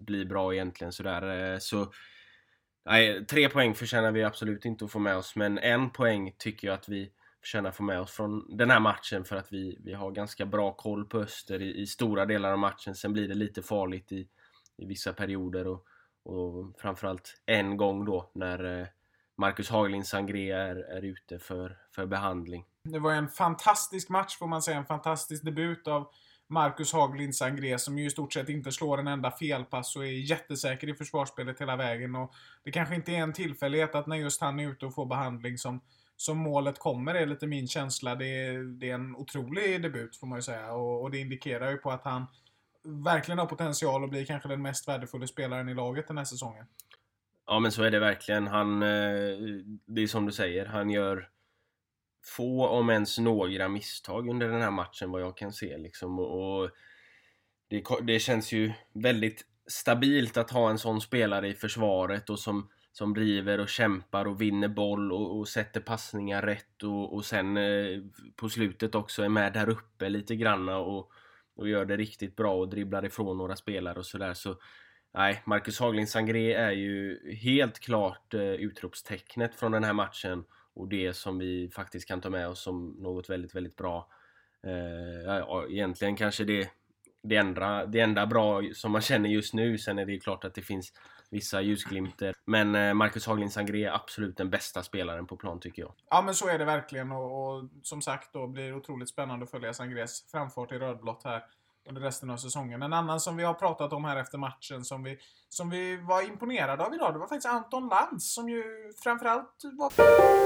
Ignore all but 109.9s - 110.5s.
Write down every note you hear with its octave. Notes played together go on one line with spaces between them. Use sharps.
A#4 D5
G4 C5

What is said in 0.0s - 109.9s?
blir bra egentligen sådär. Eh, så nej, tre poäng förtjänar vi absolut inte att få med oss. Men en poäng tycker jag att vi förtjänar att få med oss från den här matchen för att vi, vi har ganska bra koll på Öster i, i stora delar av matchen. Sen blir det lite farligt i, i vissa perioder och, och framförallt en gång då när eh, Marcus Haglind Sangré är, är ute för, för behandling. Det var en fantastisk match får man säga. En fantastisk debut av Marcus Haglind Sangré som ju i stort sett inte slår en enda felpass och är jättesäker i försvarsspelet hela vägen. Och det kanske inte är en tillfällighet att när just han är ute och får behandling som, som målet kommer, är lite min känsla. Det är, det är en otrolig debut får man ju säga. Och, och det indikerar ju på att han verkligen har potential att bli kanske den mest värdefulla spelaren i laget den här säsongen. Ja men så är det verkligen. Han, eh, det är som du säger, han gör få om ens några misstag under den här matchen vad jag kan se liksom. Och, det, det känns ju väldigt stabilt att ha en sån spelare i försvaret och som, som driver och kämpar och vinner boll och, och sätter passningar rätt och, och sen eh, på slutet också är med där uppe lite granna och, och gör det riktigt bra och dribblar ifrån några spelare och sådär. Så Nej, Marcus Haglind Sangré är ju helt klart eh, utropstecknet från den här matchen och det som vi faktiskt kan ta med oss som något väldigt, väldigt bra. Eh, ja, egentligen kanske det, det, enda, det enda bra som man känner just nu. Sen är det ju klart att det finns vissa ljusglimter. Men eh, Marcus Haglind Sangré är absolut den bästa spelaren på plan tycker jag. Ja, men så är det verkligen. Och, och som sagt, då blir det otroligt spännande att följa Sangrés framfart i rödblått här under resten av säsongen. En annan som vi har pratat om här efter matchen som vi, som vi var imponerade av idag, det var faktiskt Anton Lantz som ju framförallt var